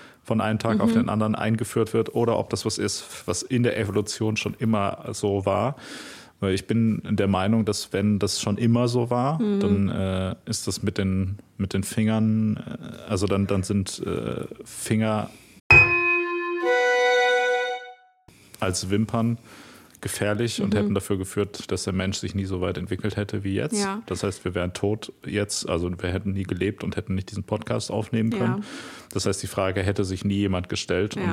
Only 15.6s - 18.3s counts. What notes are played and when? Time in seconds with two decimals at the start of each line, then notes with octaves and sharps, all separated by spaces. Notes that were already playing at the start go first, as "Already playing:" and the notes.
15.71 F4 D#7
16.64 B4 F#5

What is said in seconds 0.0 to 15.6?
von einem Tag auf mhm. den anderen eingeführt wird, oder ob das was ist, was in der Evolution schon immer so war. Weil ich bin der Meinung, dass wenn das schon immer so war, mhm. dann äh, ist das mit den, mit den Fingern, äh, also dann, dann sind äh, Finger